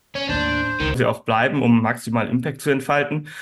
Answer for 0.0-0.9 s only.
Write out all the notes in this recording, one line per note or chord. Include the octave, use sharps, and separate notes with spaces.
C#4
D#2 A2 D4 C5
C#2 D#3